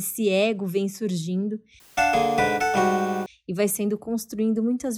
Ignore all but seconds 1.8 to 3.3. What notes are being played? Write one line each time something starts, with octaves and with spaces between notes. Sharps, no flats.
D4 F5 F#5 A5
D3 A#3 G#4
G#2 D3 B4 D6
A4 F#5
G#2 G3 F#4